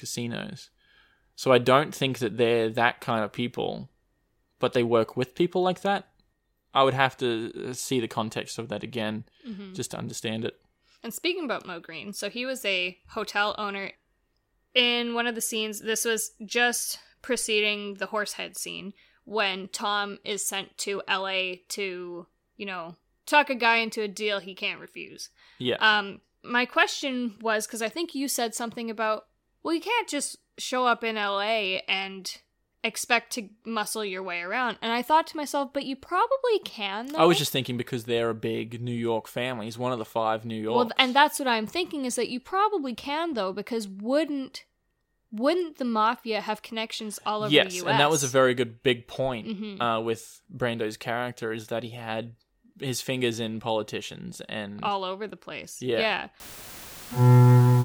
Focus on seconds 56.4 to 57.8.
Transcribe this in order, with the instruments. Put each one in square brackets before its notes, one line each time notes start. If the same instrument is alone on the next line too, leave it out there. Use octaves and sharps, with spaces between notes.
[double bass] B2